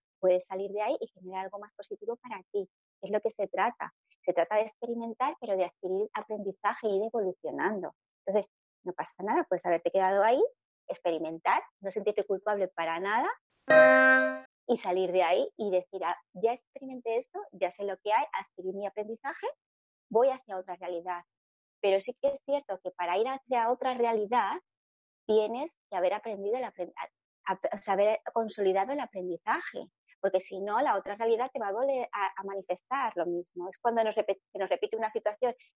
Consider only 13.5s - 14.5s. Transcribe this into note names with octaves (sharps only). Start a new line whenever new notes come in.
C4 D#5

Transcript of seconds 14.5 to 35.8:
y salir de ahí y decir, ah, ya experimenté esto, ya sé lo que hay, adquirí mi aprendizaje, voy hacia otra realidad. Pero sí que es cierto que para ir hacia otra realidad tienes que haber aprendido el haber consolidado el aprendizaje, porque si no, la otra realidad te va a volver a, manifestar lo mismo. Es cuando nos nos repite una situación